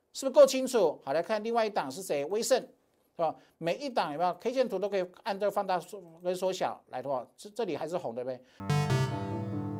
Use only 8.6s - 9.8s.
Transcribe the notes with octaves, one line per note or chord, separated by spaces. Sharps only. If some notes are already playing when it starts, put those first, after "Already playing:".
Already playing: G2
D3
A2 C3
G2
A2
D3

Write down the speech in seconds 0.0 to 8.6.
是不是够清楚？好，来看另外一档是谁？威盛，是吧？每一档有没有 K 线图都可以按这个放大缩跟缩小来的话，这这里还是红对不对？